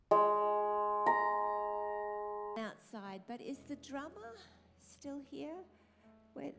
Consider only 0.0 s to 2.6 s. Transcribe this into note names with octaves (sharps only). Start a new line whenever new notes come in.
G#3
A#5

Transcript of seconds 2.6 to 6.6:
outside, but is the drummer still here? Where